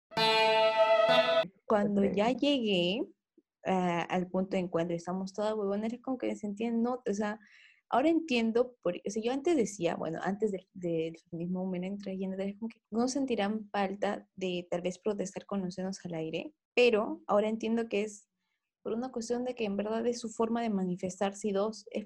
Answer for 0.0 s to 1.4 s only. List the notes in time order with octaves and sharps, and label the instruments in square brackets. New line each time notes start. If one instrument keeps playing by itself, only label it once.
[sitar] A3 [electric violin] E5
[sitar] B3